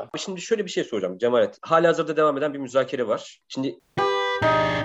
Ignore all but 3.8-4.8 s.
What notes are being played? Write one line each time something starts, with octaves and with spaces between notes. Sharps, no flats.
G4 B4
D4 D#4 G#4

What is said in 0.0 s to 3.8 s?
an. Şimdi şöyle bir şey soracağım Cemalet. Hala hazırda devam eden bir müzakere var. Şimdi